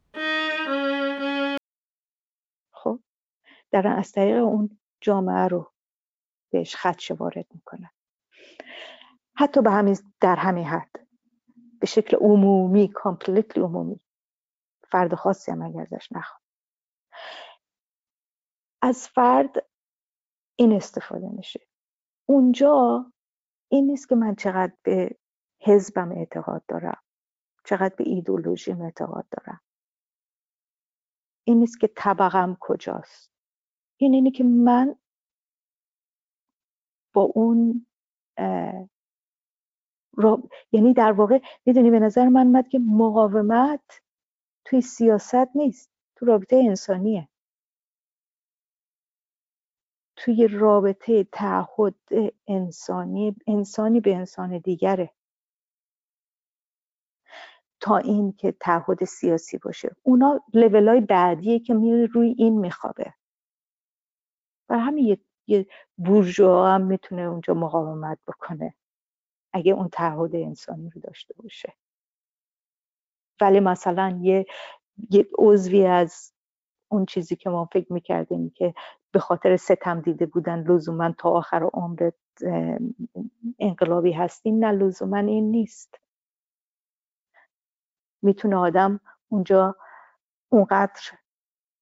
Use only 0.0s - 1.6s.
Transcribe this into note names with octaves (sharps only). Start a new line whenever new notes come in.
D#4
C#4
C#4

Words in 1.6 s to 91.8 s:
خب دارن از طریق اون جامعه رو بهش خدشه وارد می‌کنن. حتی به همین در همین حد. به شکل عمومی کامپلیتلی عمومی. فرد خاصی هم ازش نخواد. از فرد این استفاده میشه. اونجا این نیست که من چقدر به حزبم اعتقاد دارم. چقدر به ایدولوژیم اعتقاد دارم. این نیست که طبقم کجاست. این اینه که من با اون را... یعنی در واقع می‌دونی به نظر من اومد که مقاومت توی سیاست نیست تو رابطه انسانیه. توی رابطه تعهد انسانی انسانی به انسان دیگره. تا این که تعهد سیاسی باشه. اونا لیول های بعدیه که میره روی این میخوابه. و همین یه, یه بورژوا هم می‌تونه اونجا مقاومت بکنه. اگه اون تعهد انسانی رو داشته باشه. ولی مثلا یه یه عضوی از اون چیزی که ما فکر می‌کردیم که به خاطر ستم دیده بودن لزوما تا آخر عمرت اه، انقلابی هستیم نه لزوما این نیست. می‌تونه آدم اونجا اونقدر